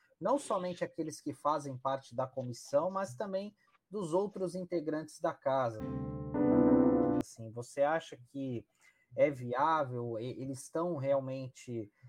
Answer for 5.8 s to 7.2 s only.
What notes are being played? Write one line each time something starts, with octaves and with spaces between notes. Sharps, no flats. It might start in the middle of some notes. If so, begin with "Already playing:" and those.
Already playing: D2 C3 G3 C4
D2 C3 G3 B3 D4
C4 E4
C4 E4
D4 F4
C3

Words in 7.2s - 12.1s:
Assim, você acha que é viável? Eles estão realmente